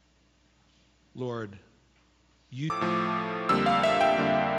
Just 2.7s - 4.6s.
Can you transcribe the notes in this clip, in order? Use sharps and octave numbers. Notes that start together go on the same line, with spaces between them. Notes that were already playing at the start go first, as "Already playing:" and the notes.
Already playing: A2 F3 A3 D6 E6
A2 F3 A3
F2 D3 G3 A#3 E6
F5
E5
G5
F2 D3 G3 A#3